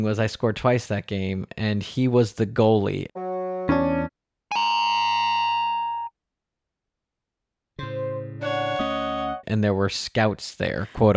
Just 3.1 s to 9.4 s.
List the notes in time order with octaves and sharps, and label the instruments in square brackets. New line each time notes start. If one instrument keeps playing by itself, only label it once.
[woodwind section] F#3
[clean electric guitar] E2 D4 [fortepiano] C#4
[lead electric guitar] G#5 A#5
[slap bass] A2 C#3 [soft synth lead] C5
[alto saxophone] D4 [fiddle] C#5 [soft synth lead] F#5
[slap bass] D2 A3 C#4 [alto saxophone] D#5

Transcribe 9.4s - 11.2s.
and there were scouts there, quote